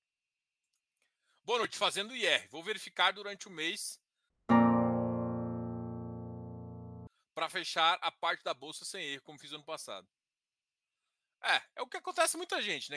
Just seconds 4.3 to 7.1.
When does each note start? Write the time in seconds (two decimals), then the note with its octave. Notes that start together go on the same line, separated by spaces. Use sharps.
4.49 F2 A#2 C4 D5 A#5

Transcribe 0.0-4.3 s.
Boa noite, fazendo IR. Vou verificar durante o mês